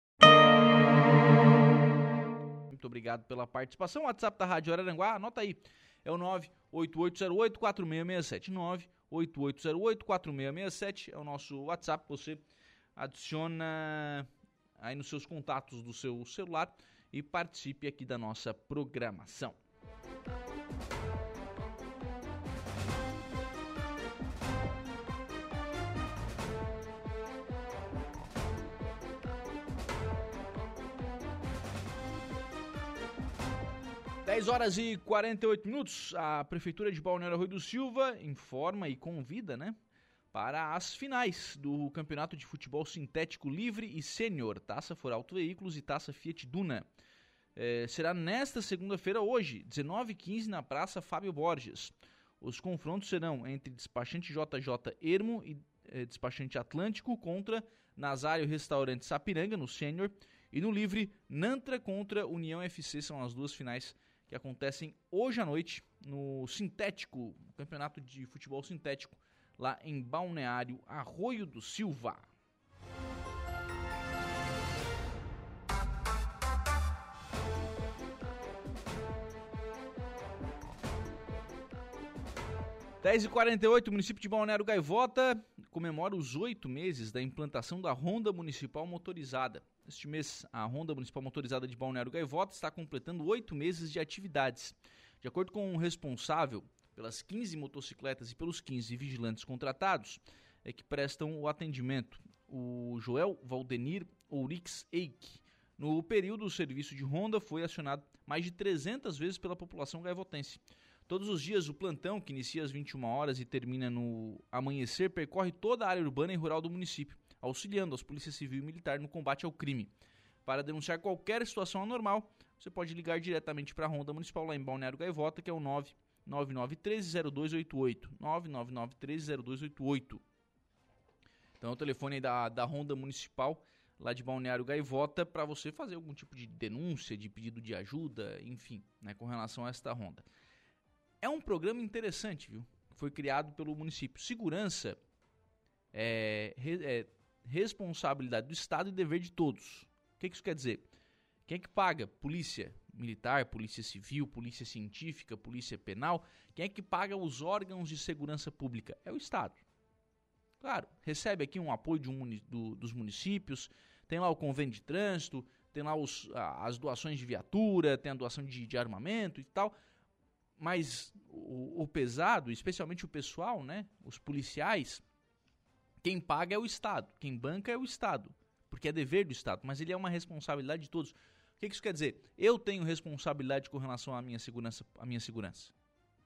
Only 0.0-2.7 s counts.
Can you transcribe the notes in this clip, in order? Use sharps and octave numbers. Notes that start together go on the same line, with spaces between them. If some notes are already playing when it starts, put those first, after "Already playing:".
D3 A#3 D#5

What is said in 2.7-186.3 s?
Muito obrigado pela participação. O WhatsApp da Rádio Araranguá, anota aí. É o 98808-4667. 98808-4667 é o nosso WhatsApp. Você adiciona aí nos seus contatos do seu celular e participe aqui da nossa programação. 10 horas e 48 minutos. A Prefeitura de Balneário Rui do Silva informa e convida, né? Para as finais do Campeonato de Futebol Sintético Livre e Sênior, Taça For Veículos e Taça Fiat Duna. É, será nesta segunda-feira, hoje, 19h15, na Praça Fábio Borges. Os confrontos serão entre despachante JJ Ermo e é, despachante Atlântico contra Nazário Restaurante Sapiranga, no Sênior. E no Livre, Nantra contra União FC, são as duas finais que acontecem hoje à noite no Sintético, Campeonato de Futebol Sintético, lá em Balneário Arroio do Silva. 10h48, o município de Balneário Gaivota comemora os oito meses da implantação da Ronda Municipal Motorizada. Este mês, a Ronda Municipal Motorizada de Balneário Gaivota está completando oito meses de atividades. De acordo com o responsável pelas 15 motocicletas e pelos 15 vigilantes contratados, é que prestam o atendimento, o Joel Valdenir Ourix Eik. No período, o serviço de Ronda foi acionado mais de 300 vezes pela população gaivotense. Todos os dias, o plantão, que inicia às 21 horas e termina no amanhecer, percorre toda a área urbana e rural do município, auxiliando as polícias civil e militar no combate ao crime. Para denunciar qualquer situação anormal, você pode ligar diretamente para a Ronda Municipal lá em Balneário Gaivota, que é o 999130288. 999130288. Então é o telefone da, da Ronda Municipal lá de Balneário Gaivota para você fazer algum tipo de denúncia, de pedido de ajuda, enfim, né, com relação a esta ronda. É um programa interessante, viu? Foi criado pelo município. Segurança é, é responsabilidade do Estado e dever de todos. O que, que isso quer dizer? Quem é que paga? Polícia militar, polícia civil, polícia científica, polícia penal. Quem é que paga os órgãos de segurança pública? É o Estado. Claro, recebe aqui um apoio um, do, dos municípios, tem lá o convênio de trânsito, tem lá os, as doações de viatura, tem a doação de, de armamento e tal, mas o, o, pesado, especialmente o pessoal, né, os policiais, quem paga é o Estado, quem banca é o Estado, porque é dever do Estado, mas ele é uma responsabilidade de todos. O que, que isso quer dizer? Eu tenho responsabilidade com relação à minha segurança, à minha segurança.